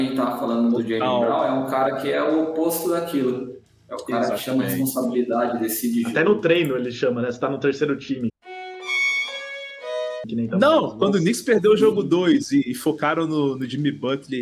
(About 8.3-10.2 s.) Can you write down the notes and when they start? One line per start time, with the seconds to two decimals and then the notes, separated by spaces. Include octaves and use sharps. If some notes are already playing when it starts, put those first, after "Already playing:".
8.44 F#4
8.82 C#6 D6
9.30 C#5
9.80 B4 D#5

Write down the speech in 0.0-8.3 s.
A gente tava falando do Jalen Brown, é um cara que é o oposto daquilo. É o cara Exatamente. que chama a responsabilidade, decide. Até no treino ele chama, né? Você tá no terceiro time,